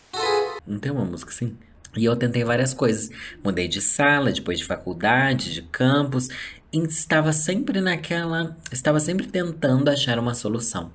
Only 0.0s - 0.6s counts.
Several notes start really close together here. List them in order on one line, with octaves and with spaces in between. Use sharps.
F#4 A4 F4 B4 G#4